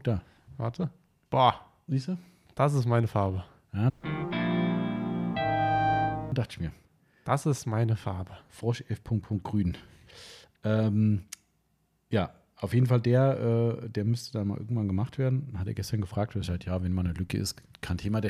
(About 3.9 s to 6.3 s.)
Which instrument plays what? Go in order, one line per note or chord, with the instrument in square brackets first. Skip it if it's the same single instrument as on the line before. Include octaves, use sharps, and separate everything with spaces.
[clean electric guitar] D2 D#3 [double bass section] F3 G3
[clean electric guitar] A#2 D4 E4
[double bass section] A1 D#3 [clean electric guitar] E5 [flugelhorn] G5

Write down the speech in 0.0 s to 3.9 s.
da. warte. Boah, Siehst du? das ist meine Farbe. Ja,